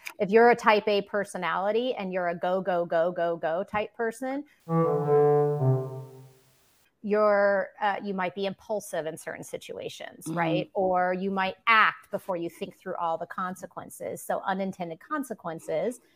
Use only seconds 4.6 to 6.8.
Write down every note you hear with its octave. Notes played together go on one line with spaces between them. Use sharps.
E3
D3
D3
C3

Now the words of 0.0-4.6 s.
If you're a type A personality and you're a go, go, go, go, go type person,